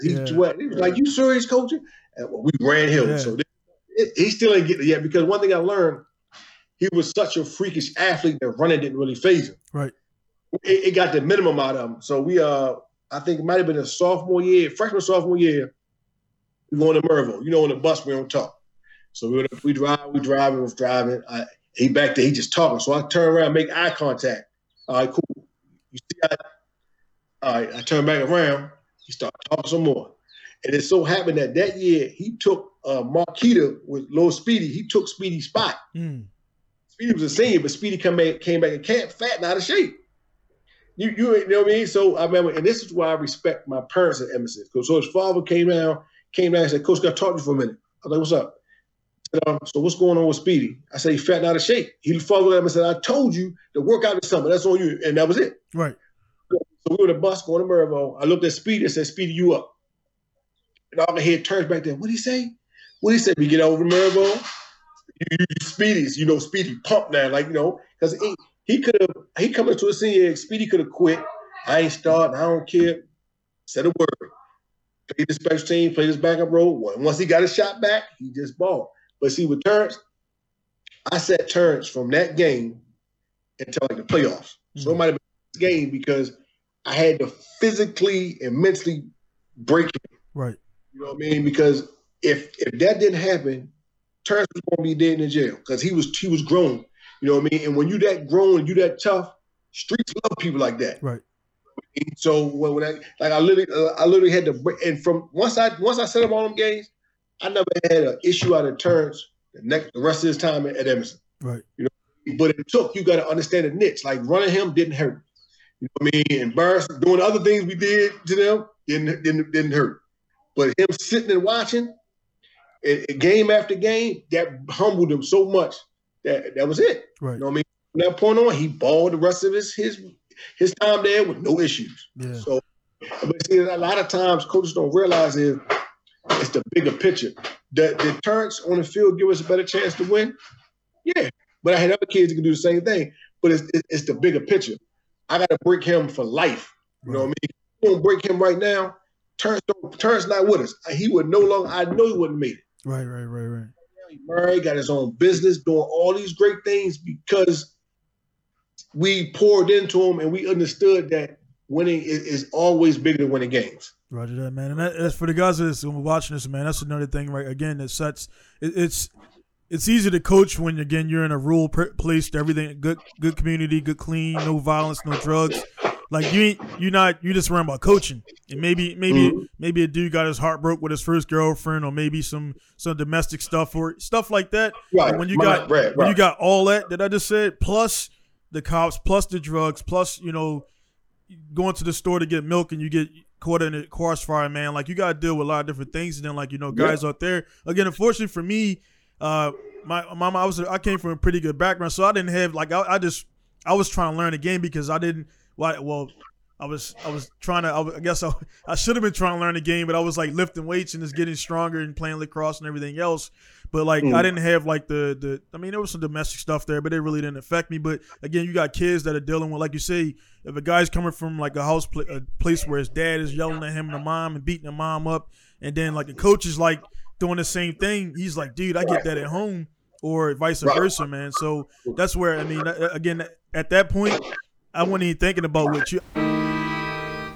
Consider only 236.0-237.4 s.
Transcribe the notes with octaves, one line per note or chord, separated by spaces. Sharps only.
D#3 A3 D#4 E4 G4 D#6